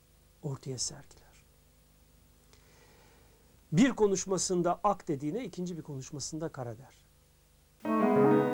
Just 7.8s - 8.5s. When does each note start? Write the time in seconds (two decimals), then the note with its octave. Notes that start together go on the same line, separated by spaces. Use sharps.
7.85 A3 D#4
8.00 G#3
8.05 B3
8.16 C#3
8.25 D#4
8.31 B3